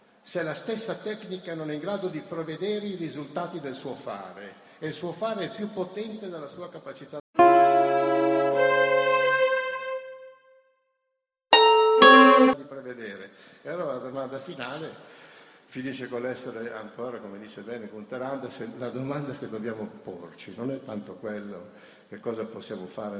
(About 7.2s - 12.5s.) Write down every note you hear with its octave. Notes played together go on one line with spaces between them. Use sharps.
C#3 E4 F4
C5
A4 A#5
C4 C#5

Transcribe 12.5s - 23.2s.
di prevedere? E allora la domanda finale finisce con l'essere ancora, come dice bene Andersen, la domanda che dobbiamo porci non è tanto quello che cosa possiamo fare